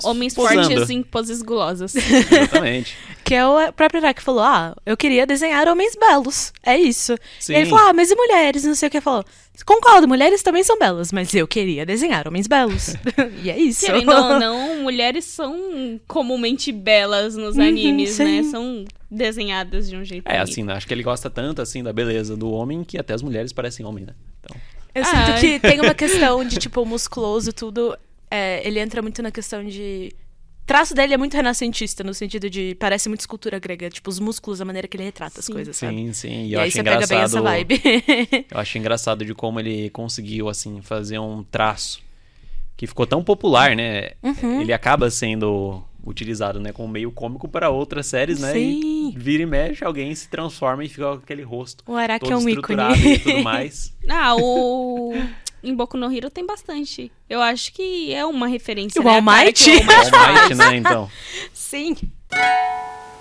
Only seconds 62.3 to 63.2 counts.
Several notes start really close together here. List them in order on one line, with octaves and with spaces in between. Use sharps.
F#5 A4 B5 G#5 A#5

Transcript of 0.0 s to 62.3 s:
Homens posando. fortes em poses gulosas. Exatamente. Que é o próprio Iraq falou: Ah, eu queria desenhar homens belos. É isso. Sim. E ele falou: Ah, mas e mulheres? Não sei o que. Falou: Concordo, mulheres também são belas, mas eu queria desenhar homens belos. e é isso. Querendo ou não, mulheres são comumente belas nos animes, né? Uhum, sim. São desenhadas de um jeito É bonito. assim, né? Acho que ele gosta tanto assim da beleza do homem que até as mulheres parecem homem, né? Então, Eu Ah. sinto que tem uma questão de, tipo, musculoso, tudo. É, ele entra muito na questão de. O traço dele é muito renascentista, no sentido de. Parece muito escultura grega. Tipo, os músculos, a maneira que ele retrata as Sim. coisas, sabe? sim, sim. E E, eu aí acho você pega bem essa engraçado. vibe. Eu acho engraçado de como ele conseguiu, assim, fazer um traço que ficou tão popular, né? Uhum. Ele acaba sendo utilizado, né, como meio cômico para outras séries, né? Sim. E vira e mexe, alguém se transforma e fica com aquele rosto o Araki todo é um ícone. estruturado e tudo mais. Ah, o. Em Boku no Hero tem bastante. Eu acho que é uma referência. E o né? All Might? que o All Might né, então? Sim.